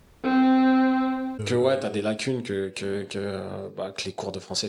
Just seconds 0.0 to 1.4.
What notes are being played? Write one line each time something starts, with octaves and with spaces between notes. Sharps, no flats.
C4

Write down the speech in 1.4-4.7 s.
Que ouais, t'as des lacunes, que, que, que, euh, bah, que les cours de français